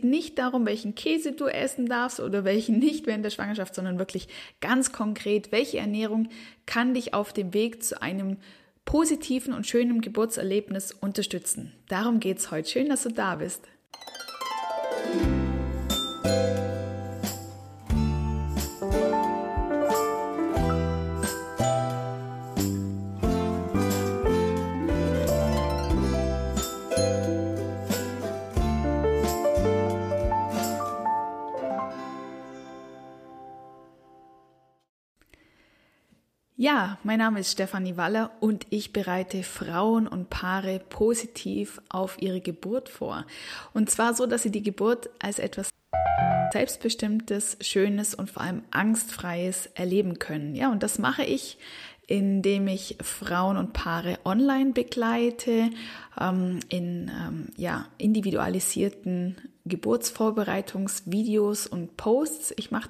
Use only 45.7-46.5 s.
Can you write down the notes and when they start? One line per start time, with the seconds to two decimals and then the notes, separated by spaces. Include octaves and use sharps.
45.93 E2 E5 F#5
46.06 F5 G5
46.18 C3 F3 F5 G5
46.31 E5 F#5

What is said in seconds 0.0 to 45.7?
nicht darum, welchen Käse du essen darfst oder welchen nicht während der Schwangerschaft, sondern wirklich ganz konkret, welche Ernährung kann dich auf dem Weg zu einem positiven und schönen Geburtserlebnis unterstützen. Darum geht's heute. Schön, dass du da bist. Ja, mein Name ist Stefanie Waller und ich bereite Frauen und Paare positiv auf ihre Geburt vor. Und zwar so, dass sie die Geburt als etwas